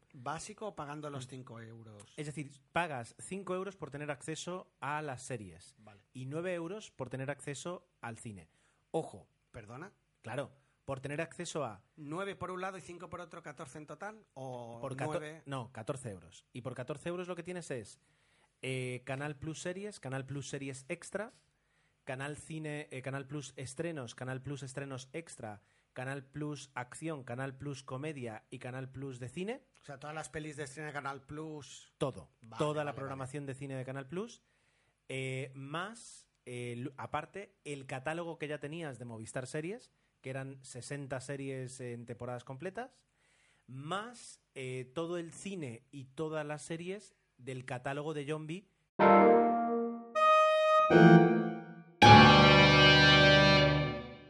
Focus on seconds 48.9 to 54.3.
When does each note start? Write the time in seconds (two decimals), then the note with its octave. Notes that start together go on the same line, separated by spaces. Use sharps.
48.99 G3 D#4 F4 A4 A#4 F5
49.21 A#3
50.15 D#5 D#6
50.90 E3 F3 A3 A#3 F#5 G5
52.02 D2 B2 D5 G5 G#5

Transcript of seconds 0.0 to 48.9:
¿Básico o pagando los 5 euros? Es decir, pagas 5 euros por tener acceso a las series Vale. y 9 euros por tener acceso al cine. Ojo, ¿Perdona? claro, por tener acceso a... 9 por un lado y 5 por otro, 14 en total. O Por cato- 9. No, 14 euros. Y por 14 euros lo que tienes es eh, Canal Plus Series, Canal Plus Series Extra, Canal Cine, eh, Canal Plus Estrenos, Canal Plus Estrenos Extra, Canal Plus Acción, Canal Plus Comedia y Canal Plus de Cine. O sea, todas las pelis de estreno de Canal Plus. Todo. Vale, Toda la vale, programación de cine de Canal Plus. eh, más, eh, aparte, el catálogo que ya tenías de Movistar Series, que eran 60 series en temporadas completas. Más eh, todo el cine y todas las series del catálogo de Zombie